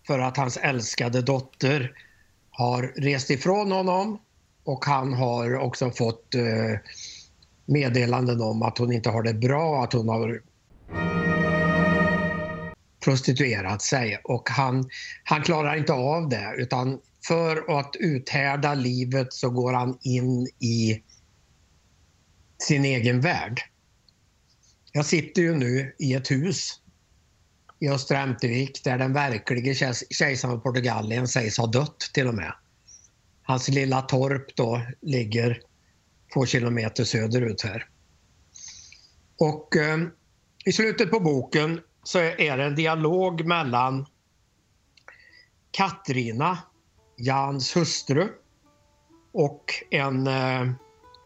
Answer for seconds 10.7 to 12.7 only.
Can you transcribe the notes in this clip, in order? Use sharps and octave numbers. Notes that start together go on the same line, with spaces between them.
E2 G2 F3 A#4 D#5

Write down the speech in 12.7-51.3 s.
prostituerat sig och han, han klarar inte av det utan för att uthärda livet så går han in i sin egen värld. Jag sitter ju nu i ett hus i Östra Ämtervik där den verklige kejsaren av Portugalien sägs ha dött till och med. Hans lilla torp då ligger två kilometer söderut här. Och eh, i slutet på boken så är det en dialog mellan Katrina, Jans hustru och en eh,